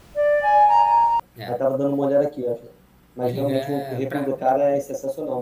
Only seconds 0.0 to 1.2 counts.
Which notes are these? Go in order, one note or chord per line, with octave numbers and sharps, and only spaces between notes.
D5
G#5
A#5
A#5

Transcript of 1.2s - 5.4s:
É. Eu tava dando uma olhada aqui, acho. Mas Ele realmente é o currículo pra- do cara é sensacional.